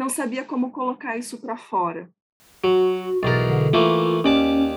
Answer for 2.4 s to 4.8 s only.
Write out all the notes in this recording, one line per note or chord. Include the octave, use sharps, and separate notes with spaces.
F#3 F#4
B1 E2 A#4 A6
D3
E3 A3 A#3 F4
D#2 C#4 D5 A5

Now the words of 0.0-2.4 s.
não sabia como colocar isso para fora.